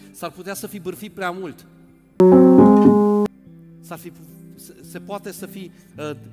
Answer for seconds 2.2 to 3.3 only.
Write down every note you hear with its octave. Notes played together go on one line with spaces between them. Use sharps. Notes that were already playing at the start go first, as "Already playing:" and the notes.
Already playing: F#3
C4
G#3
G#3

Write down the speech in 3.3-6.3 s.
S-ar fi, se, se poate să fi uh,